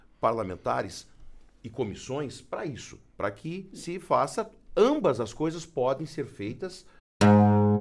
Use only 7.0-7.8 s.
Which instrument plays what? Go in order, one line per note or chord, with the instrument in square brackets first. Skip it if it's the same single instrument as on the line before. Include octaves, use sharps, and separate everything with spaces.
[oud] G#2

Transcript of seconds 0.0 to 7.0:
parlamentares e comissões para isso, para que se faça. Ambas as coisas podem ser feitas